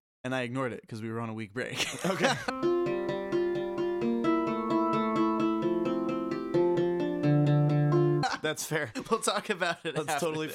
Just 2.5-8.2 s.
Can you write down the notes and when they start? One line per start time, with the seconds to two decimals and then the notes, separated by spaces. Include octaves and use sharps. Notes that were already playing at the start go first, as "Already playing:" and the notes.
Already playing: C4
2.63 F4
2.86 G3
3.09 G3
3.32 F4
3.55 G3
3.78 F4
4.01 A#3
4.24 E4
4.47 A3
4.70 E4
4.93 A3
5.16 E4
5.40 E4
5.62 F3
5.85 C4
6.09 C4
6.31 G4
6.54 F3
6.77 F3
7.00 D4
7.23 D3
7.46 D3
7.69 D3
7.92 F4